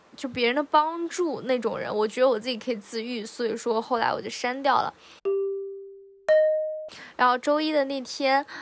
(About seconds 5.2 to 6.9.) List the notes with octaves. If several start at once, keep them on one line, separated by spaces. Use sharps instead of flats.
G4
D#5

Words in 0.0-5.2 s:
就别人的帮助那种人，我觉得我自己可以自愈，所以说后来我就删掉了。